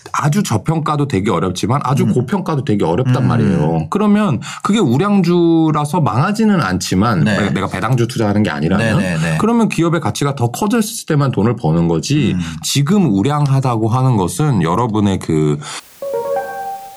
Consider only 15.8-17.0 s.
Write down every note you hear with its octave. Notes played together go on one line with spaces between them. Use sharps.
C#5
A#4
C#5
G5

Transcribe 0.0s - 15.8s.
아주 저평가도 되게 어렵지만 아주 고평가도 되게 어렵단 음. 말이에요. 그러면 그게 우량주라서 망하지는 않지만 네. 내가- 내가 배당주 투자하는 게 아니라면 네, 네, 네. 그러면 기업의 가치가 더 커졌을 때만 돈을 버는 거지 음. 지금 우량하다고 하는 것은 여러분의 그